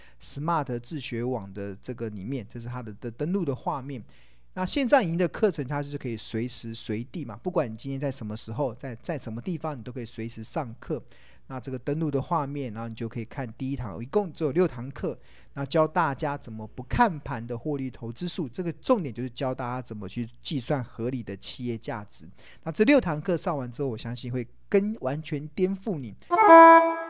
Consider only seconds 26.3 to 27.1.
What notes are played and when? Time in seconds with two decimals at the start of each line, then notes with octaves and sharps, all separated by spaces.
26.31 F4
26.37 A4
26.42 G#4
26.48 E4